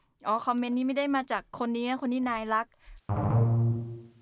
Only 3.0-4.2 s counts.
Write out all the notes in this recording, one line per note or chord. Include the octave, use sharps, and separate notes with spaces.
G#2
D3
G#2
A#2